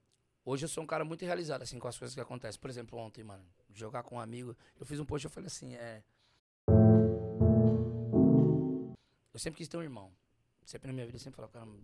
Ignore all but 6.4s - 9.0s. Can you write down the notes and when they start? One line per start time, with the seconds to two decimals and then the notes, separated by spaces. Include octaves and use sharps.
6.68 A2 F3 A3
7.40 A#2 A3
8.13 C3 D#3 F#3 A3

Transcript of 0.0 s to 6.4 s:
hoje eu sou um cara muito realizado, assim, com as coisas que acontecem. Por exemplo, ontem, mano, jogar com um amigo, eu fiz um post, eu falei assim, é...